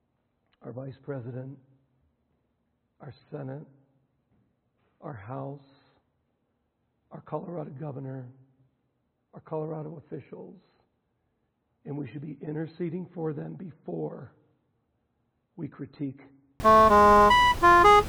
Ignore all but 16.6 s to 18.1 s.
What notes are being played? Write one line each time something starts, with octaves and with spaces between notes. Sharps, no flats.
A3
G#3
B5
F4
G#4